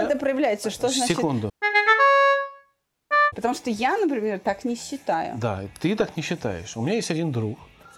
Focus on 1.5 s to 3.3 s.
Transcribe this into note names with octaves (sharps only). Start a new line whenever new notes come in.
G#4
G#4
A4
C#5
D5